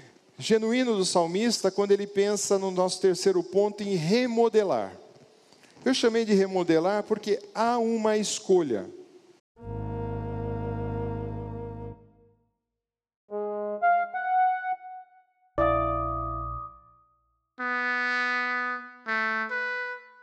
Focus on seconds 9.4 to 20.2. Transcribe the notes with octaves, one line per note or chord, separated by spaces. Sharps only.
G#1 A#3
G#3
F5
F#5
A#1 E4 D5 E5 F5 D6 D#6
B3
A3
B4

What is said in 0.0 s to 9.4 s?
genuíno do salmista quando ele pensa no nosso terceiro ponto em remodelar. Eu chamei de remodelar porque há uma escolha.